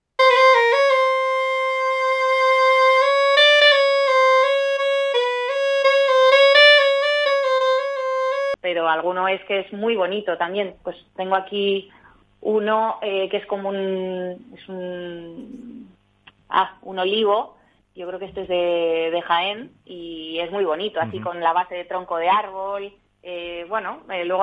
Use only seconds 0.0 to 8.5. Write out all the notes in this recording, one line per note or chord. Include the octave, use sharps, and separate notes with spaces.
C5
B4
C5
A#4
C#5
C5
C#5
D5
D5
C#5
C5
C#5
C#5
B4
C#5
C#5
C5
C#5
D5
C#5
D5
C#5
C5
C5
C#5
C5
C#5